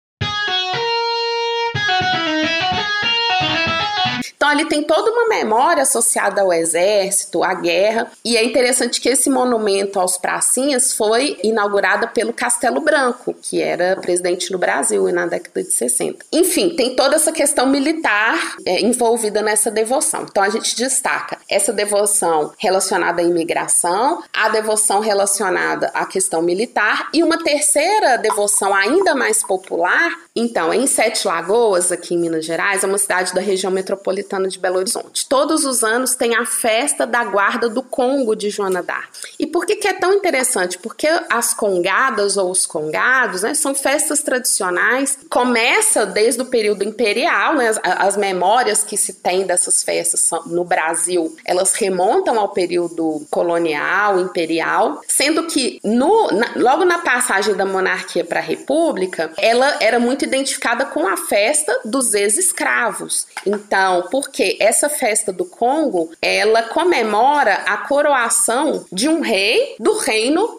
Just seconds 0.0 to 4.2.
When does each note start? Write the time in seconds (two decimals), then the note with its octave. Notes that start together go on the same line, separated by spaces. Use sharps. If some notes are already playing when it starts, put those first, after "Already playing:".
0.22 G#4
0.48 F#4
0.73 A#4
1.75 G#4
1.88 F#4
2.02 F#4
2.14 E4
2.27 D#4
2.44 E4
2.60 F#4
2.73 F#4
2.77 G#4
3.04 A#4
3.30 F#4
3.41 D#4
3.48 F#4
3.54 E4
3.67 E4
3.80 G#4
3.97 F#4
4.05 B3